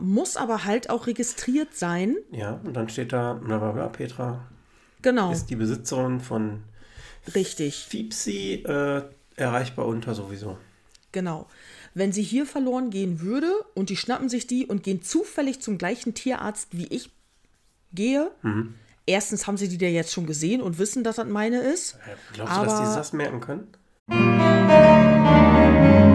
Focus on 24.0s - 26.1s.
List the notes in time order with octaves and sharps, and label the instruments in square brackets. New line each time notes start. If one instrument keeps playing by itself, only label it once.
[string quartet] A#2 G3 F4
E4
D2 D3 F#3 D#4
D#2 D#3 F#3 A3 D4
C#4
F#2 D#3 G#3 C#4